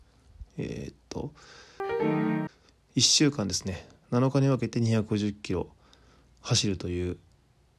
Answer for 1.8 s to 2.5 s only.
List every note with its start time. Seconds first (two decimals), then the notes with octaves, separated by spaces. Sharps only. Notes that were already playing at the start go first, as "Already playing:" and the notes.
Already playing: G4
1.89 A#4
2.00 D#3 F#3 A3 D#4 A4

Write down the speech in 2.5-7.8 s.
1週間ですね。7日に分けて250キロ 走るという、